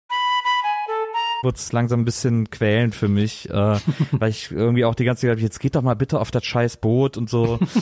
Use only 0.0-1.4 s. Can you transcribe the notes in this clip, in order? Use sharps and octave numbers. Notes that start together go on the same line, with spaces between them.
B5
B5
G#5
A4
A#5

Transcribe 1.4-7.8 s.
wurde es langsam ein bisschen quälend für mich, äh, weil ich irgendwie auch die ganze Zeit, jetzt geht doch mal bitte auf das scheiß Boot und so.